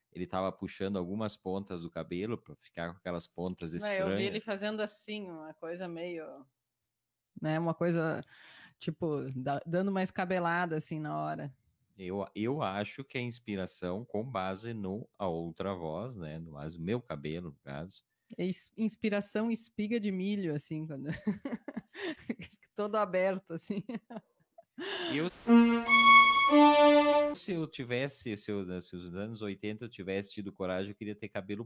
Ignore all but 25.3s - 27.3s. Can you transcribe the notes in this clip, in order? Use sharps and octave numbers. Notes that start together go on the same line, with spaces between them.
A#3
C#6
D4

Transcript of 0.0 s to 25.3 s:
Ele estava puxando algumas pontas do cabelo para ficar com aquelas pontas estranhas. eu vi ele fazendo assim, uma coisa meio. Né, uma coisa, tipo, dando uma escabelada assim na hora. Eu, eu acho que é inspiração com base no A Outra Voz, né? No mais, meu cabelo, no caso. É inspiração espiga de milho, assim, quando... todo aberto, assim. Eu,